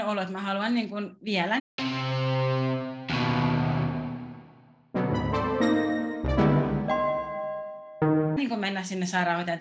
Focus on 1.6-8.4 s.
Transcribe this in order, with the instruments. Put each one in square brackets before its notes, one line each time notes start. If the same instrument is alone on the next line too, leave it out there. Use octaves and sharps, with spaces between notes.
[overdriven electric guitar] C3 C4
D#2 B2
[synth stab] B2 D3 F#3 B3
D2 G#2 B5
C4 A4 C5 D5
A#3 D#4 A#6
C2 D5
D3 D#3 G3 G#3 B3 E4
[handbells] D#5 G5 C6
[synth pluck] D#3